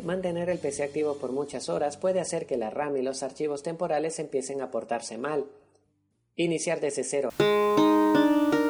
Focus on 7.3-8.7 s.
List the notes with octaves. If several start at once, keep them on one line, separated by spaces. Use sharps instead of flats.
G#3
D#4
D4
A#4